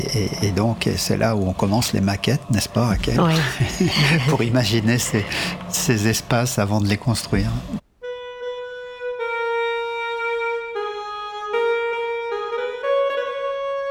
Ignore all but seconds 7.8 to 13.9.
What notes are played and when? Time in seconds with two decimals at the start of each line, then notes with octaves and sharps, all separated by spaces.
8.03 B4
8.42 B4
9.20 A#4
10.76 G#4
11.53 A#4
11.93 A#4
12.31 G#4
12.52 A#4
12.58 B4
12.83 C#5
13.09 C#5
13.17 B4
13.25 C#5